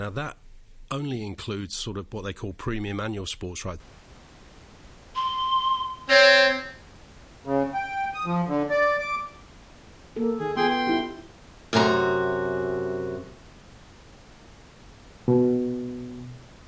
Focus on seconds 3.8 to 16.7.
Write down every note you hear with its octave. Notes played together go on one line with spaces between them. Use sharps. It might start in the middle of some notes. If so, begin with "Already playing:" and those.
C6
C4 C#5
C#3
G5
D#6
F3
D3
D5
D6
A#3 A4
D#3 G#4
B3 F4 G#4 G5 C6
G5 C6
D#4 E4 G4
F#2 C3 F#4 G#5 A#5
B2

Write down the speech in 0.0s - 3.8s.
Now that only includes sort of what they call premium annual sports rights.